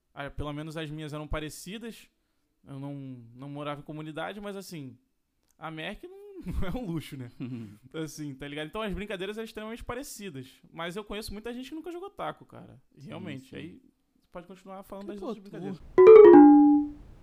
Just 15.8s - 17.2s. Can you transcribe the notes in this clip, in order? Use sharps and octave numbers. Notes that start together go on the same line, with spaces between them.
F#4
A4
G#4
F4
D4